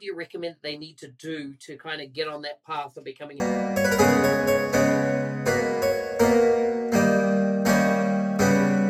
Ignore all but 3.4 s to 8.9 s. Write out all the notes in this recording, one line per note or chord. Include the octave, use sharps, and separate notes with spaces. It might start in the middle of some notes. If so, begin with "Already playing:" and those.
Already playing: B2 G3 A#3
C#5
B4
A#4
C#3 G#3 B3 G#4
C#5
C#5
C#3 G#3 B3
B2 A#3 B4
C#5
B2 A#3 A#4
D#3 G3 A#3
D#3 G3 A#3 C#4
C#3 G3 B3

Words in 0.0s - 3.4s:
you recommend they need to do to kind of get on that path of becoming